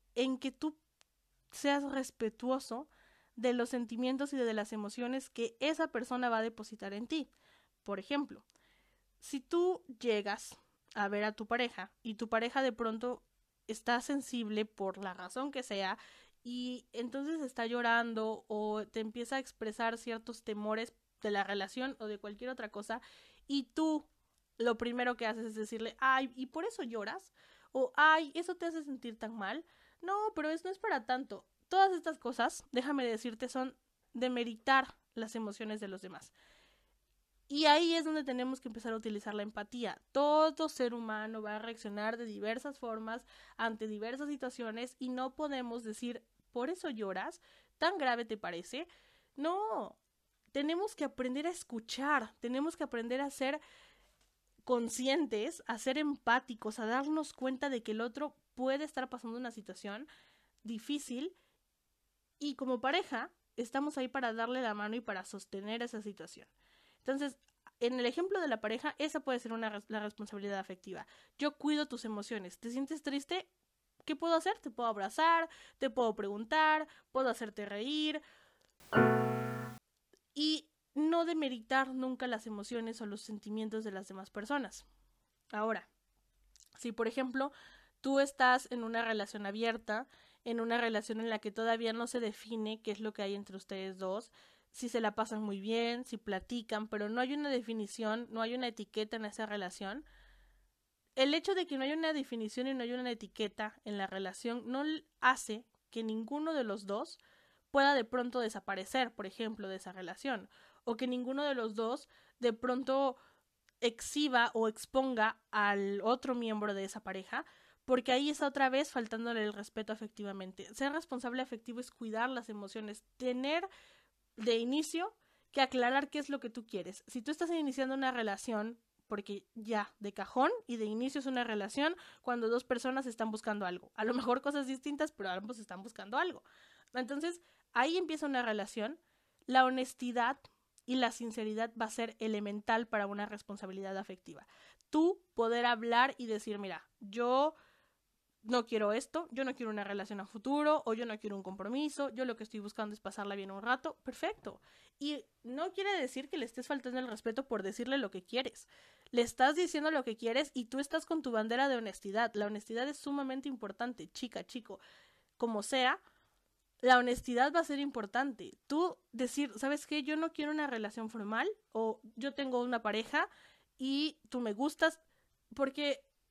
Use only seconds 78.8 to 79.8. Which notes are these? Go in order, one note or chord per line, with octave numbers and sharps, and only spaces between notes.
B2 A3 F6 F#6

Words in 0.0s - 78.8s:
en que tú seas respetuoso de los sentimientos y de las emociones que esa persona va a depositar en ti. Por ejemplo, si tú llegas a ver a tu pareja y tu pareja de pronto está sensible por la razón que sea y entonces está llorando o te empieza a expresar ciertos temores de la relación o de cualquier otra cosa y tú lo primero que haces es decirle, ay, ¿y por eso lloras? O, ay, ¿eso te hace sentir tan mal? No, pero eso no es para tanto. Todas estas cosas, déjame decirte, son de meritar las emociones de los demás. Y ahí es donde tenemos que empezar a utilizar la empatía. Todo ser humano va a reaccionar de diversas formas ante diversas situaciones y no podemos decir, por eso lloras, tan grave te parece. No, tenemos que aprender a escuchar, tenemos que aprender a ser conscientes, a ser empáticos, a darnos cuenta de que el otro puede estar pasando una situación difícil y como pareja estamos ahí para darle la mano y para sostener esa situación. Entonces, en el ejemplo de la pareja, esa puede ser una, la responsabilidad afectiva. Yo cuido tus emociones. ¿Te sientes triste? ¿Qué puedo hacer? Te puedo abrazar, te puedo preguntar, puedo hacerte reír